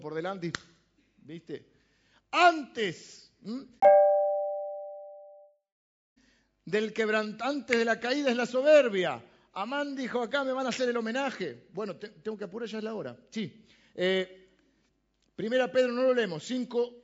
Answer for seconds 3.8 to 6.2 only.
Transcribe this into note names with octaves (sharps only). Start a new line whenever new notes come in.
D5 G5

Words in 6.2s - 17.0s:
del quebrantante de la caída es la soberbia. Amán dijo, acá me van a hacer el homenaje. Bueno, tengo que apurar, ya es la hora. Sí. Eh, primera Pedro no lo leemos, 5,